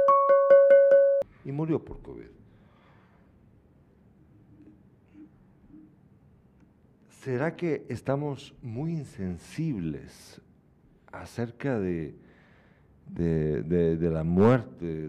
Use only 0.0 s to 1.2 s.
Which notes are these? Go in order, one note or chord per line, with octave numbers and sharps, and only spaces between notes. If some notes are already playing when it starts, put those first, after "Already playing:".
Already playing: C#5
C#6
C#5
C#5
C#5
C#5